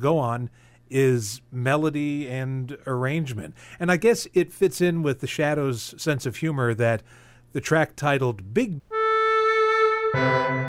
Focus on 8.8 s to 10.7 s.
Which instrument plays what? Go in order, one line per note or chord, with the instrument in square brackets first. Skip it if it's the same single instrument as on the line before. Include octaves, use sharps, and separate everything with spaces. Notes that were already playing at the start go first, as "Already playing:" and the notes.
[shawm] A4
[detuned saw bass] C3 [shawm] B4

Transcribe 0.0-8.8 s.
go on is melody and arrangement. And I guess it fits in with the Shadows' sense of humor that the track titled Big